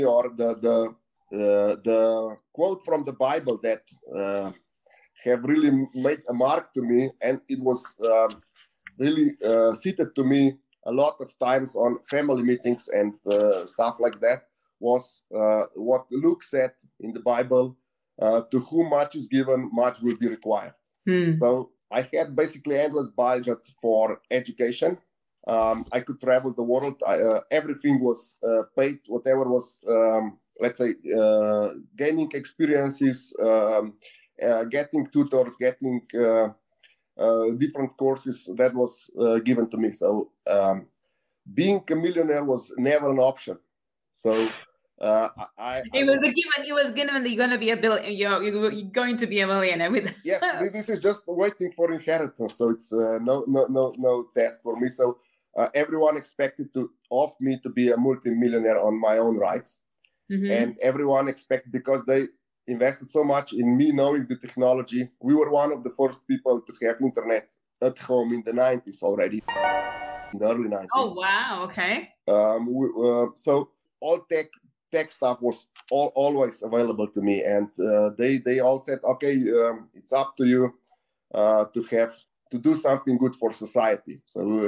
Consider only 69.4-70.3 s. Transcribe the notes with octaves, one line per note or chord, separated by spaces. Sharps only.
A#5
D5
F#5